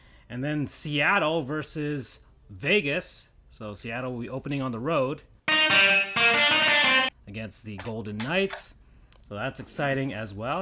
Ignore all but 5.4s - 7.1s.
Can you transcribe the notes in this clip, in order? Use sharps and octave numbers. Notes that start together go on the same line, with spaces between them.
D#4
G3
A#3
D4
D#4
D#4
D4
C4